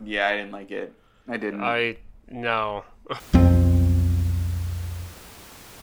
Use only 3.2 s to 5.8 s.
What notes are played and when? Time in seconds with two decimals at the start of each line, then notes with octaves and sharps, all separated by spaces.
3.33 B1 F2 C4